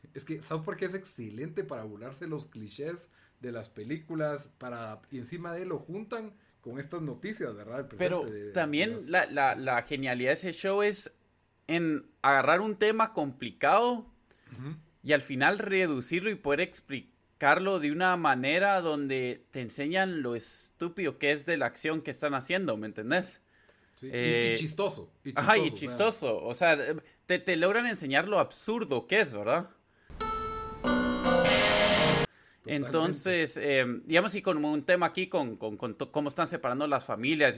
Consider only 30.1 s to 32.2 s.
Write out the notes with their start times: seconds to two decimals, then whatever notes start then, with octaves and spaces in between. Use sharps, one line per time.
30.21 A4
30.84 B1 D4
31.24 F3 B3 D4
31.45 F2 G#3
31.97 D3 D#3